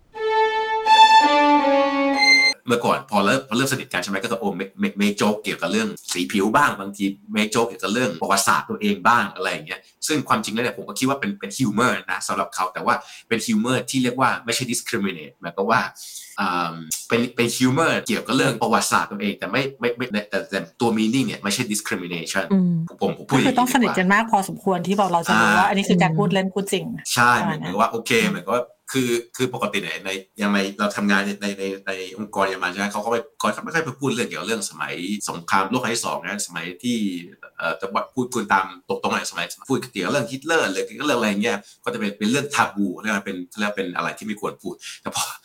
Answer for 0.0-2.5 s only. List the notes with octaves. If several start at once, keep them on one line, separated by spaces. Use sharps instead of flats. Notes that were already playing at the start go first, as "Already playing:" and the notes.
A4
A5
D4
C#4
C7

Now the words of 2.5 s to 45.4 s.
เมื่อก่อนพอเริ่มพอเริ่มสนิทกันใช่ไหมก็จะโอ้ make make make joke เกี่ยวกับเรื่องสีผิวบ้างบางที make joke เกี่ยวกับเรื่องประวัติศาสตร์ตัวเองบ้างอะไรอย่างเงี้ยซึ่งความจริงแล้วเนี่ยผมก็คิดว่าเป็นเป็น humor นะสำหรับเขาแต่ว่า เป็น humor ที่เรียกว่าไม่ใช่ discriminate หมายความว่า อ่า เป็นเป็น humor เกี่ยวกับเรื่องประวัติศาสตร์ตัวเองแต่ไม่ไม่ไม่แต่แต่แต่ตัว meaning เนี่ยไม่ใช่ discrimination อืมผมผมพูก็ดย่าคือต้องสนิทกันดีว่ามากพอสมควรที่แบบเราจะรู้ว่าอันนี้คือการพูดเล่นพูดจริง ใช่ประเหมามืณอนนั้นกับว่าโอเคเหมือนกับว่า คือคือปกติเนี่ยใน ยังในเราทำงานในในในองค์กรเยอรมันใช่ไหมเขาก็ไม่เขาไม่ค่อยไปพูดเรื่องเกี่ยวกับเรื่องสมัยสงครามโลกครั้งที่สองนะสมัยที่เอ่อจะว่าพูดคุณตามตรงๆเลยสมัยพูดเกี่ยวกับเรื่องฮิตเลอร์หรือเกี่ยวกับเรื่องอะไรเงี้ยก็จะเป็นเป็นเรื่องทาบูเรียกว่าเป็นเรียกว่าเป็นอะไรที่ไม่ควรพูด แต่พอ